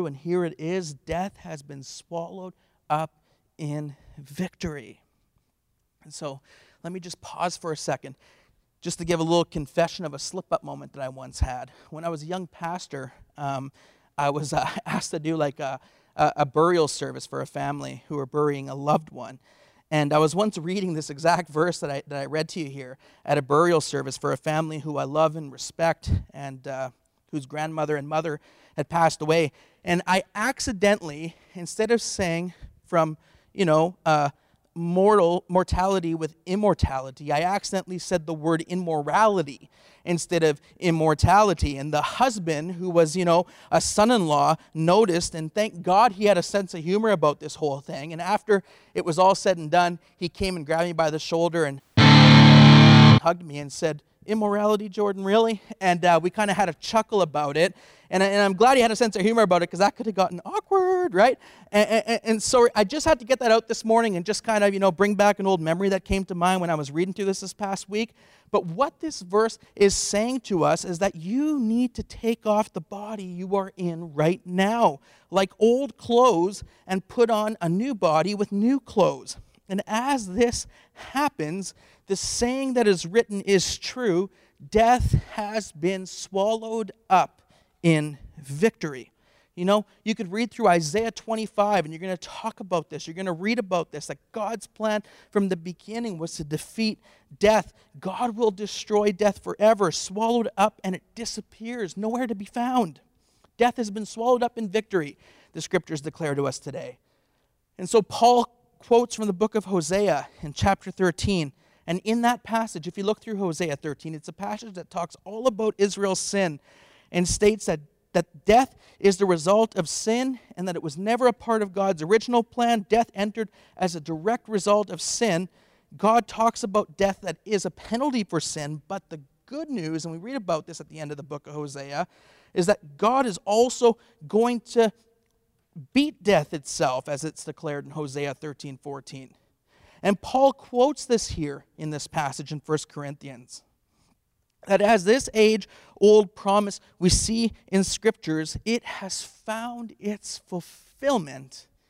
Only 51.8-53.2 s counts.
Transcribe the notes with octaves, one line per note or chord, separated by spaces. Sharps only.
A2 D3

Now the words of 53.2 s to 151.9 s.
hugged me and said, Immorality, Jordan, really? And uh, we kind of had a chuckle about it. And, and I'm glad he had a sense of humor about it because that could have gotten awkward, right? And, and, and, so I just had to get that out this morning and just kind of, you know, bring back an old memory that came to mind when I was reading through this this past week. But what this verse is saying to us is that you need to take off the body you are in right now, like old clothes, and put on a new body with new clothes. And as this happens, the saying that is written is true death has been swallowed up in victory. You know, you could read through Isaiah 25 and you're going to talk about this. You're going to read about this that God's plan from the beginning was to defeat death. God will destroy death forever, swallowed up, and it disappears, nowhere to be found. Death has been swallowed up in victory, the scriptures declare to us today. And so Paul quotes from the book of Hosea in chapter 13. And in that passage, if you look through Hosea 13, it's a passage that talks all about Israel's sin and states that, that death is the result of sin and that it was never a part of God's original plan. Death entered as a direct result of sin. God talks about death that is a penalty for sin, but the good news, and we read about this at the end of the book of Hosea, is that God is also going to beat death itself, as it's declared in Hosea 13 14. And Paul quotes this here in this passage in 1 Corinthians that as this age old promise we see in scriptures, it has found its fulfillment